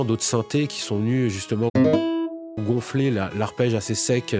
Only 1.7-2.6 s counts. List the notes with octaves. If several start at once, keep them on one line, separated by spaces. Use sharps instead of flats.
C3
D#3
E4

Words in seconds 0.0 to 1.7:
d'autres synthés qui sont venus justement